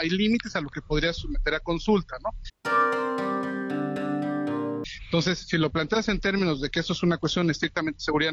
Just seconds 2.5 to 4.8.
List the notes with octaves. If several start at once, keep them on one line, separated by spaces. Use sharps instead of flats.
C4 A#4 D5
C4
G3
G3
D3
D3
G3
A#2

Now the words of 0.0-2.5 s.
Hay límites a lo que podría someter a consulta, ¿no?